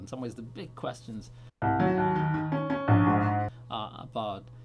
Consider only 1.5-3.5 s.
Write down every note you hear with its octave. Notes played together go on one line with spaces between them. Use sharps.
C2
F#3
D#2
D#3
D#3
C#4
C#4
A#1
G#2